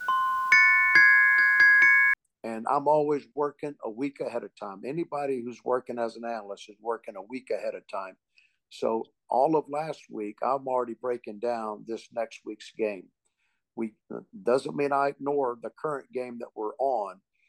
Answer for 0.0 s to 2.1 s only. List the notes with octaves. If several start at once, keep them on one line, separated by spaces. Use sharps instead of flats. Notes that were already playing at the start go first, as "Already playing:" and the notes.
Already playing: F#6
C6
F#6 A6 C#7
F#6 G#6 C7
F#6 G#6
G#6 C7
C6 A6 C#7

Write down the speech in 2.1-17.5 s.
And I'm always working a week ahead of time. Anybody who's working as an analyst is working a week ahead of time. So all of last week, I'm already breaking down this next week's game. We doesn't mean I ignore the current game that we're on.